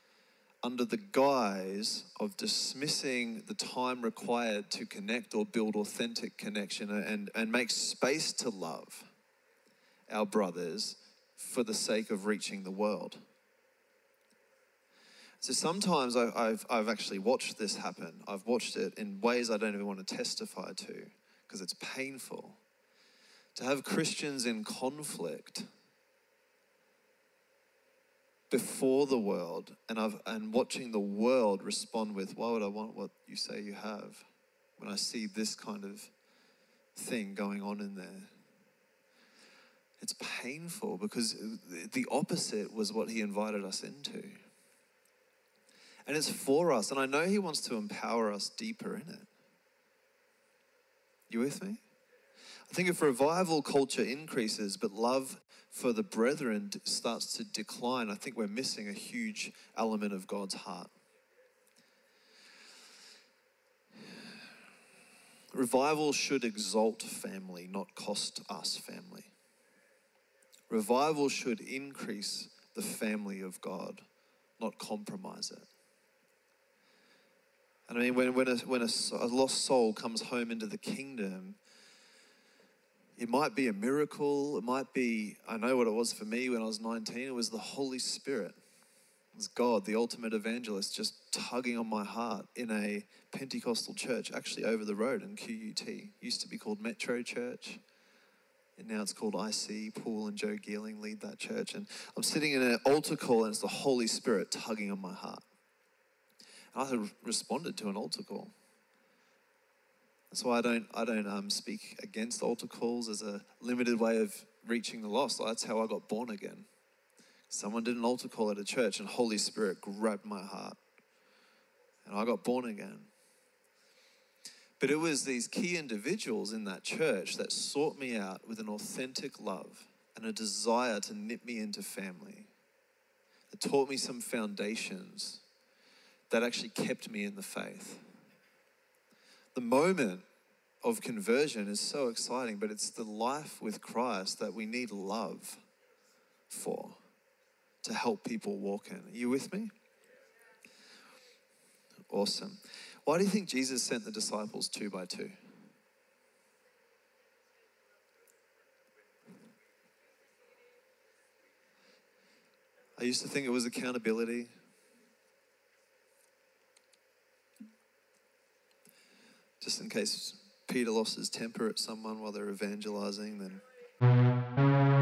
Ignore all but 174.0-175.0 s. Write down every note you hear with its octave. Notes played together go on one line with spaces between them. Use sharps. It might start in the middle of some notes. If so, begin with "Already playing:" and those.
Already playing: B2
C#3